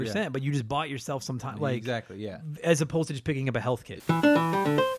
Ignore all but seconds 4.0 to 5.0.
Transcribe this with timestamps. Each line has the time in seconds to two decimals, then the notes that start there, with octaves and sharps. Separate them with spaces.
4.09 E3
4.23 D4
4.35 E3
4.53 G3
4.65 D3
4.78 C5